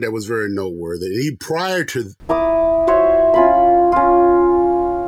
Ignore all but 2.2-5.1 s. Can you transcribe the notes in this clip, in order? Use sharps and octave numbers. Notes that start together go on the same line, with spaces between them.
E4 A#5 D6 D#6
F#4 C5 C#5 E5
C#4 F4 B5
C#4 F4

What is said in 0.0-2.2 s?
that was very noteworthy. He prior to,